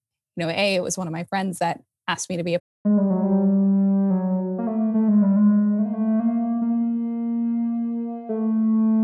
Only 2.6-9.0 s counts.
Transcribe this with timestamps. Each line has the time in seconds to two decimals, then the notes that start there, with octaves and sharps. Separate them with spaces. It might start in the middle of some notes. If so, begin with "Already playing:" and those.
2.85 G#3
2.97 G3
3.10 F#3
3.23 G3
4.10 F#3
4.58 A#3
4.67 A3
4.94 A3
5.08 G#3
5.22 G3
5.36 G#3
5.79 A3
5.86 A#3
5.93 A3
6.20 A#3
6.61 A#3
8.29 A3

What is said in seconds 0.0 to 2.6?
you know, A, it was one of my friends that asked me to be a